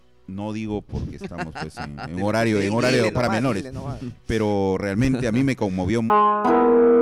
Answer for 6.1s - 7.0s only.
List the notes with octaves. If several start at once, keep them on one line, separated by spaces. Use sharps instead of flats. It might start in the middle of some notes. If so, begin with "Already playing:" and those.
Already playing: G#3
B3 E4 A#4